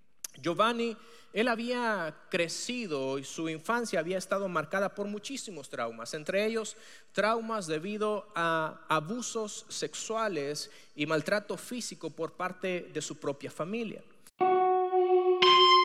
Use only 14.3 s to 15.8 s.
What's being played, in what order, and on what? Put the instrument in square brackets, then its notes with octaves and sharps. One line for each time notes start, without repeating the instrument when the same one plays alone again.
[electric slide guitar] F#4
[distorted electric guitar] C6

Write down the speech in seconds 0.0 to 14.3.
Giovanni, él había crecido y su infancia había estado marcada por muchísimos traumas, entre ellos traumas debido a abusos sexuales y maltrato físico por parte de su propia familia.